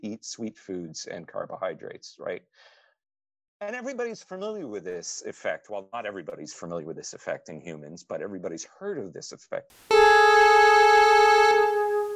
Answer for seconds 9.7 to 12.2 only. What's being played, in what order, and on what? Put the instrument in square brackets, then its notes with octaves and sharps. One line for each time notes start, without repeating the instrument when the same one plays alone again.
[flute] G#4 [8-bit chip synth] A4